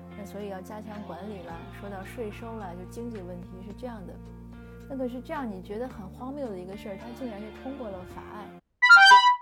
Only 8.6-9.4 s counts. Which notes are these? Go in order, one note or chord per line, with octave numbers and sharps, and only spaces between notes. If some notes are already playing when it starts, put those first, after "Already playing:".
B5
F6
G5
G6
B5